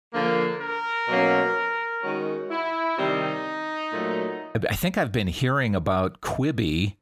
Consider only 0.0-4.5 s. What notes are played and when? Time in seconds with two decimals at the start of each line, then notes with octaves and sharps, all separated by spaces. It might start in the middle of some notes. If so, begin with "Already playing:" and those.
0.13 D3 F3 A#3
0.61 A#4
1.08 B2 F#3 A#3 C#4
2.03 D#3 G#3 C#4 F#4
2.50 E4
2.97 C3 D#3 G3 C4 D#4
3.92 A#2 F#3 A3